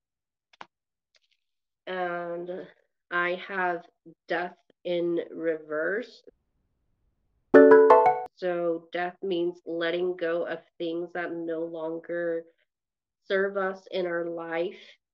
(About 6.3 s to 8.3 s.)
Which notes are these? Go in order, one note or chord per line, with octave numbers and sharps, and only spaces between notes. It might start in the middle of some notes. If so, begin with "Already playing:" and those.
C#4 F#4 A4 D5 F#6 A6
A4 B5 F#6 G#6
B4 E5 A5 C6 C#6
F#5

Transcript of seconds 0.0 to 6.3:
And I have death in reverse.